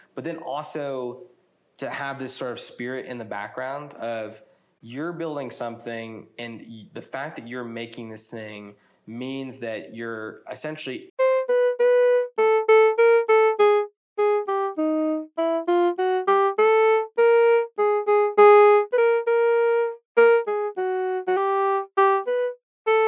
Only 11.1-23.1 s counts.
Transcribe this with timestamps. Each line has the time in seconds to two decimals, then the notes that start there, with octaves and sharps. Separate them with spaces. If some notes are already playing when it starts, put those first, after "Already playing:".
11.19 C5
11.49 B4
11.79 B4
12.38 A4
12.69 A4
12.98 A#4
13.29 A4
13.59 G#4
14.18 G#4
14.48 G4
14.78 D#4
15.38 E4
15.68 F4
15.98 F#4
16.27 G4
16.58 A4
17.18 A#4
17.78 G#4
18.07 G#4
18.38 G#4
18.93 B4
18.98 A#4
19.27 A#4
20.17 A#4
20.47 G#4
20.77 F#4
21.27 F#4
21.37 G4
21.97 G4
22.27 B4
22.87 A4